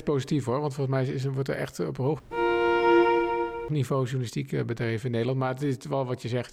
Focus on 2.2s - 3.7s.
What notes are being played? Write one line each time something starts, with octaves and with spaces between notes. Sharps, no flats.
F4 A#4